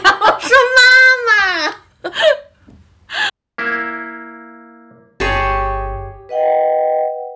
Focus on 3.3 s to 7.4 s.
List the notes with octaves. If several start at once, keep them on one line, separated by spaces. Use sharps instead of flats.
A#3 E4
G1 G4 G#4 C#5 A5
B4 D#5 F#5 G5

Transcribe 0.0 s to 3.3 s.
我说妈妈。